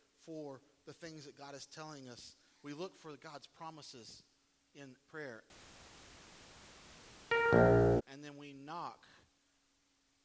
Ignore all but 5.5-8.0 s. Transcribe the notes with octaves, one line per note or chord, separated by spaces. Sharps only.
A#4
A#1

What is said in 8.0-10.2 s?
and then we knock.